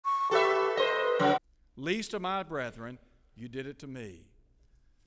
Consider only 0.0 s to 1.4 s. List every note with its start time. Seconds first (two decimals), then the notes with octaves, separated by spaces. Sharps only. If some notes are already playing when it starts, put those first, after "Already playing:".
0.05 C#6
0.31 G4 A4 B4 E5
0.77 B4 C5 D#5
1.19 C#3 F#3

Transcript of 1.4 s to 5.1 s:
least of my brethren, you did it to me.